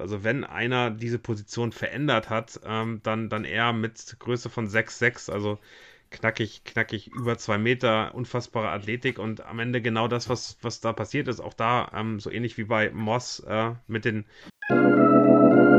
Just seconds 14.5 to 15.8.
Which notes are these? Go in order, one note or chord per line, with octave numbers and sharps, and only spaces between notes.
G#5
C3 G#3 B3 D4 F4 F5
E4 E5
E4 E5
C3 G#3 B3 D4 F4 F5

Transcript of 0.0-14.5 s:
Also wenn einer diese Position verändert hat, ähm, dann, dann er mit Größe von 6'6, also knackig, knackig über zwei Meter, unfassbare Athletik und am Ende genau das, was, was da passiert ist. Auch da, ähm, so ähnlich wie bei Moss äh, mit den,